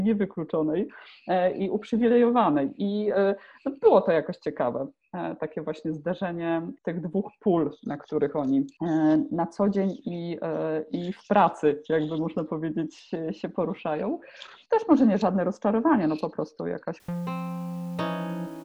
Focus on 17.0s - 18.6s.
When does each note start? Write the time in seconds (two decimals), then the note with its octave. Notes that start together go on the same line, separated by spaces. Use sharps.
17.08 F3
17.27 C4
17.99 E3 C#4 D#4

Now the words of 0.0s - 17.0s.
niewykluczonej e, i uprzywilejowanej. I e, no, było to jakoś ciekawe. E, takie właśnie zderzenie tych dwóch pól, na których oni e, na co dzień i, i w pracy, jakby można powiedzieć, się poruszają. Też może nie żadne rozczarowanie, no po prostu jakaś